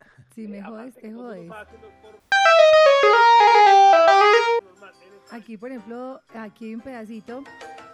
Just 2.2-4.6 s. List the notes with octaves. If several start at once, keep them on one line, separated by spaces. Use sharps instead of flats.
G5
E5
D#5
D#5
C#5
G#4
A#4
G#4
A#4
G#4
G4
E4
G4
G#4
A#4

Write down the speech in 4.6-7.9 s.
Aquí, por ejemplo, aquí hay un pedacito